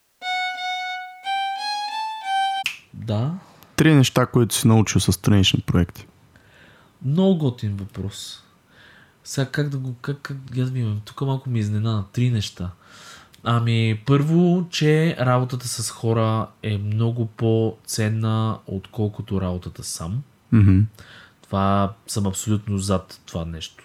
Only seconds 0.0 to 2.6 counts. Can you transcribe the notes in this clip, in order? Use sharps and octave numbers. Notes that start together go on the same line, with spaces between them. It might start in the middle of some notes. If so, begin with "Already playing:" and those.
F#5
F#5
G5
G#5
A5
G5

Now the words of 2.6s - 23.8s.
да. Три неща, които си научил с странични проекти. Много готин въпрос. Сега как да го... Как, как, аз ми тук малко ми изненада. Три неща. Ами, първо, че работата с хора е много по-ценна, отколкото работата сам. Mm-hmm. Това съм абсолютно зад това нещо.